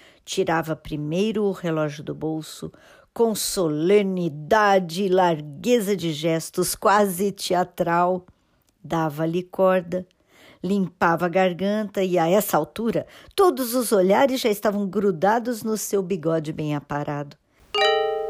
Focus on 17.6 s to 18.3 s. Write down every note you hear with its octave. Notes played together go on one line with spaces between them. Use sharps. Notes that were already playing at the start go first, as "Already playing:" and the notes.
G#4 A4 D#5 G5